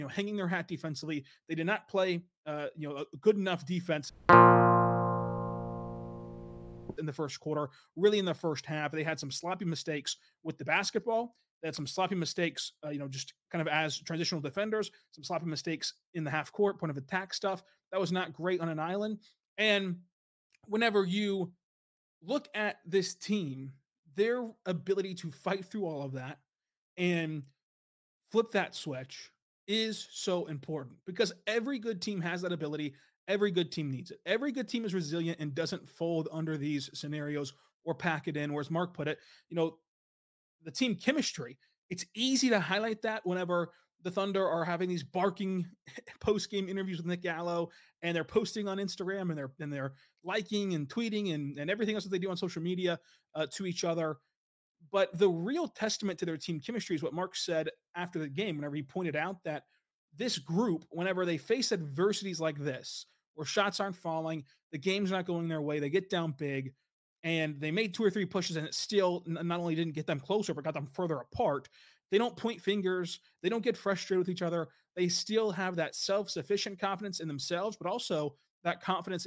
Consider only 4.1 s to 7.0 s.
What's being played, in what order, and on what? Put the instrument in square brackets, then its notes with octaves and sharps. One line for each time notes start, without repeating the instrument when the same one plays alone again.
[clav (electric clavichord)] A#2 F3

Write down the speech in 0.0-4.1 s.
know, hanging their hat defensively. They did not play, uh, you know, a good enough defense